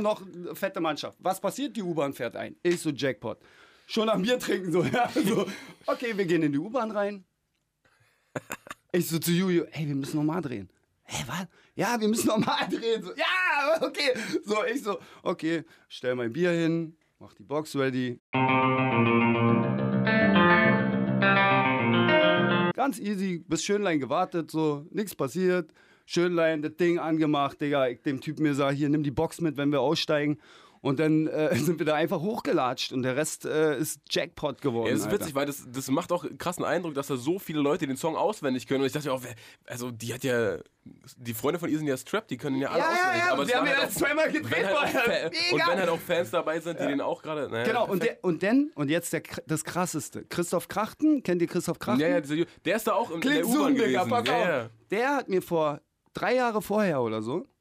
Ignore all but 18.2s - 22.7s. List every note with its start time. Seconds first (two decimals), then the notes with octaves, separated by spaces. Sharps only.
18.34 C3
18.49 C3
18.63 C3
18.78 C3
18.92 A#2
19.06 A#2
19.21 A#2
19.35 A#2
19.49 C2
19.64 C2
19.79 C2
19.93 C2
20.07 A3
20.21 G2
20.36 F3
20.50 A3
20.64 C2
20.79 C2
20.93 C2
21.08 C2
21.22 G3
21.36 G3
21.51 C3
21.65 C3
21.79 A#2
21.94 F3
22.09 D#4
22.23 F3
22.37 C2
22.51 F3